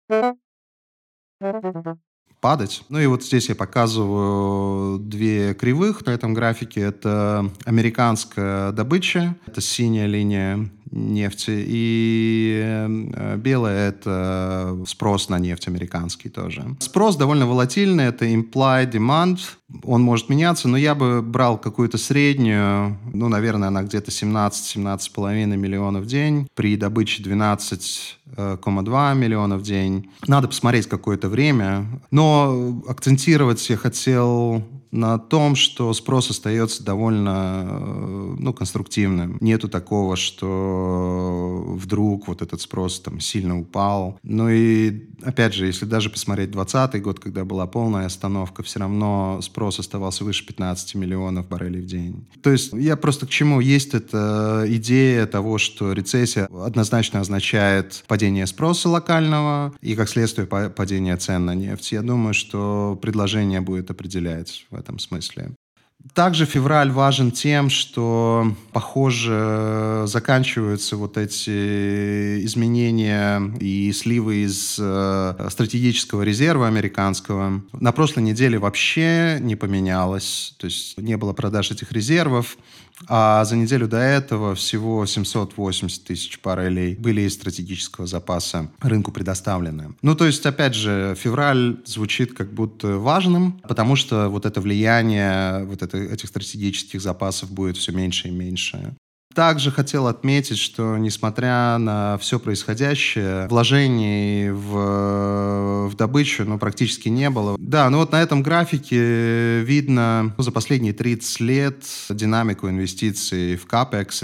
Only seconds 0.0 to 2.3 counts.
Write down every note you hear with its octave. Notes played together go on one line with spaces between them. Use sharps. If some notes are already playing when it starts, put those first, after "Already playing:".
A3
B3
G3
A3
F#3
E3
E3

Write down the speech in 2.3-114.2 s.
падать. Ну и вот здесь я показываю две кривых на этом графике. Это американская добыча, это синяя линия нефти, и э, белая— это спрос на нефть американский тоже. Спрос довольно волатильный, это implied demand, он может меняться, но я бы брал какую-то среднюю, ну, наверное, она где-то 17-17,5 миллионов в день, при добыче 12,2 миллиона в день. Надо посмотреть какое-то время, но акцентировать я хотел на том, что спрос остается довольно э, ну, конструктивным. Нету такого, что вдруг вот этот спрос там сильно упал. Ну и, опять же, если даже посмотреть 2020 год, когда была полная остановка, все равно спрос оставался выше 15 миллионов баррелей в день. То есть я просто к чему? Есть эта идея того, что рецессия однозначно означает падение спроса локального и, как следствие, падение цен на нефть. Я думаю, что предложение будет определять в этом смысле. Также февраль важен тем, что, похоже, заканчиваются вот эти изменения и сливы из э, стратегического резерва американского. На прошлой неделе вообще не поменялось, то есть не было продаж этих резервов. А за неделю до этого всего 780 тысяч баррелей были из стратегического запаса рынку предоставлены. Ну, то есть, опять же, февраль звучит как будто важным, потому что вот это влияние вот это, этих стратегических запасов будет все меньше и меньше. Также хотел отметить, что несмотря на все происходящее, вложений в, в добычу ну, практически не было. Да, ну вот на этом графике видно за последние 30 лет динамику инвестиций в капекс